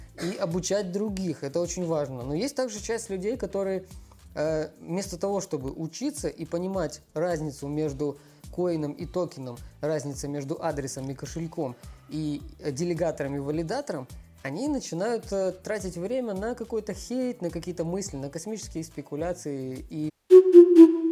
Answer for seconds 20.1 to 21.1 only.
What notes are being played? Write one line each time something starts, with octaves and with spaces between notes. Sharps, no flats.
F#4
F4
E4